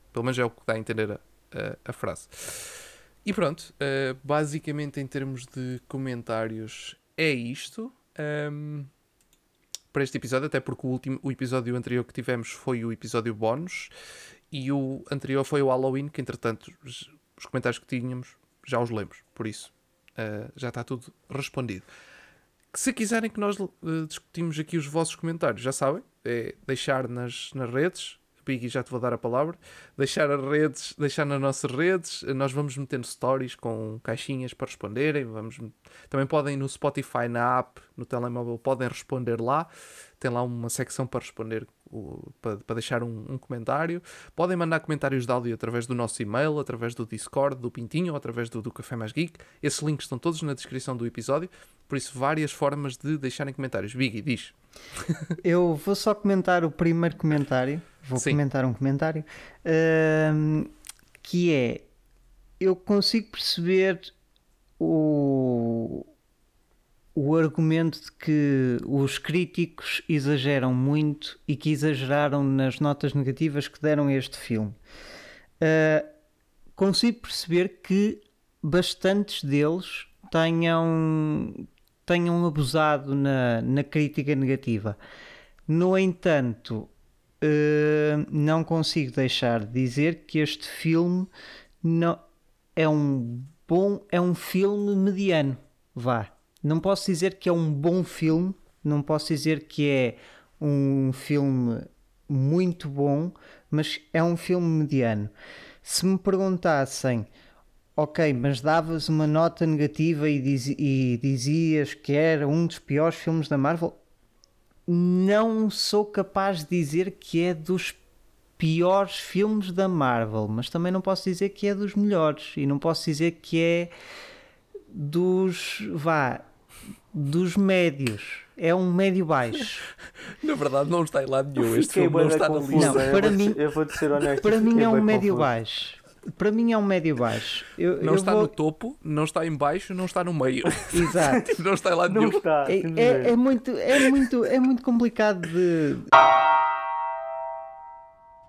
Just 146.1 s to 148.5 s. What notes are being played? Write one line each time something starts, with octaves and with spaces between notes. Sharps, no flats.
E5 G5 A#5 C#6 D#6 F6